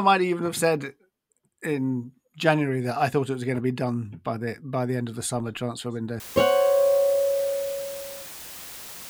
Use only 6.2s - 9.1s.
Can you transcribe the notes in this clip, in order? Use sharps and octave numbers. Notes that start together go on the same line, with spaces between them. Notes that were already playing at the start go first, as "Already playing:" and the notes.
C5 C#5 F5 F#5